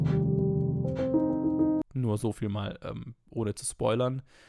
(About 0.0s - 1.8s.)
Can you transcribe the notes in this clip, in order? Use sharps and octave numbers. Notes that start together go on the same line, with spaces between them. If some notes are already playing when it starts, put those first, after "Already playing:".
Already playing: F1 D#2
G3
G3
G3
F1
G3
C4
C4
D#4
C4
D#4
D#4